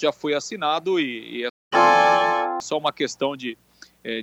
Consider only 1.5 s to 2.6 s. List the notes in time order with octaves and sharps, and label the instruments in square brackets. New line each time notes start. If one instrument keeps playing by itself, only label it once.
[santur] C4 F4 [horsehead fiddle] A4 G#5 [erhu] D5